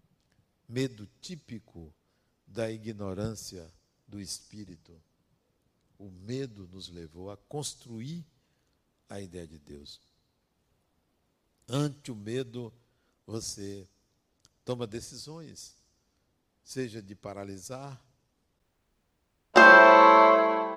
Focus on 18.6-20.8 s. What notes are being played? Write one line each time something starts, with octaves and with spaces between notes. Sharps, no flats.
G3 A3 E4 C5 C#5 C6 E6